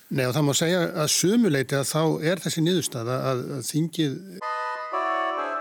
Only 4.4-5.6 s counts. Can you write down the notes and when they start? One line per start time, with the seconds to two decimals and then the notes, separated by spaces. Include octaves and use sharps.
4.42 B4 D#5 A5 B5 C6
4.92 E4 F#4 C#5 D5
5.37 D4 G#4 C5 E5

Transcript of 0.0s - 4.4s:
Nei og það má segja að sumuleiti að þá er þessi niðurstaða að, að þingið